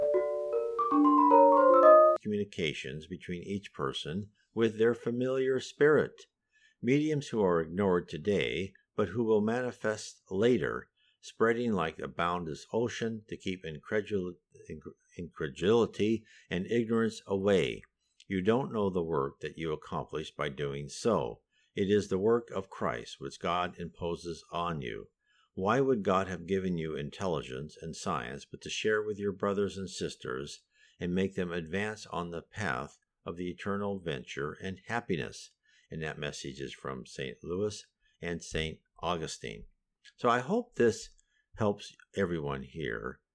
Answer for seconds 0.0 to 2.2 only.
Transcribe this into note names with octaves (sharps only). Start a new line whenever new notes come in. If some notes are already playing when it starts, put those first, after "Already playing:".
Already playing: A4 D5
F#4
A#4
D6
D4 C#6
C6
B5
A#4 C#5 A#5
C#6
C5 C6
F4 E6
D#5 D#6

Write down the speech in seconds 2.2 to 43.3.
communications between each person with their familiar spirit. Mediums who are ignored today, but who will manifest later, spreading like a boundless ocean to keep incredul- incredulity and ignorance away. You don't know the work that you accomplish by doing so. It is the work of Christ which God imposes on you. Why would God have given you intelligence and science but to share with your brothers and sisters and make them advance on the path of the eternal venture and happiness? And that message is from St. Louis and St. Augustine. So I hope this helps everyone here